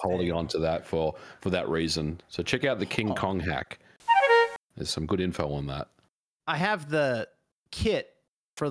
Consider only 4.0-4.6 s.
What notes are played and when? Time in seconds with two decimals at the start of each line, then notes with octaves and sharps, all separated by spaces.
4.08 A#5
4.15 G5
4.21 C#5
4.28 A#4